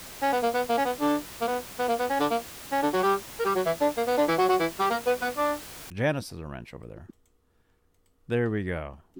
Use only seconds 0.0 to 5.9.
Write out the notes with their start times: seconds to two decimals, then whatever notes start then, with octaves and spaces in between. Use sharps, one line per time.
0.22 C#4
0.33 B3
0.43 A#3
0.54 B3
0.69 A#3
0.78 C#4
0.85 B3
1.01 D3 D4
1.41 A#3
1.48 B3
1.79 B3
1.89 A#3
2.00 B3
2.10 C#4
2.20 D3 D4
2.31 A#3
2.72 C#4
2.82 D3 D4
2.93 F#3 F#4
3.03 G3 G4
3.39 A#4
3.45 G3 G4
3.55 F#3 F#4
3.66 E3 E4
3.81 D3 D4
3.97 A#3
4.07 B3
4.17 D3 D4
4.28 E3 E4
4.39 F#3 F#4
4.49 F#3 F#4
4.60 E3 E4
4.80 G3 G4
4.91 A#3 A#4
5.06 B3 B4
5.22 B3 B4
5.38 D4 D5